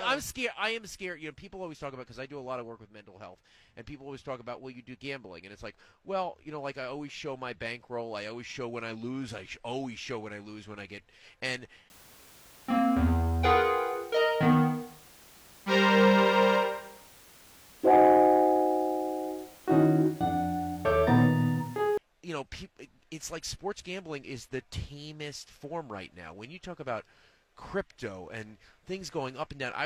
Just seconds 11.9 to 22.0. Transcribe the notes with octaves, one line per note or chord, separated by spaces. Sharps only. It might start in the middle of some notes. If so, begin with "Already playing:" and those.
A#3 C4
E2
F4 G#4 A#4 B4 F#5 G5
A#4 D#5 A#5
D#3 B3
G3 A#4 C5 A#5
D#4 F#4 C5 D#5 F#5 G#5
D#3 C#4 D#4 E4 F#4
F2 D4 F#5
D#2 A4 C#5 E5 D6 G6
A#2 D#3 B3 A#5 A6
G#4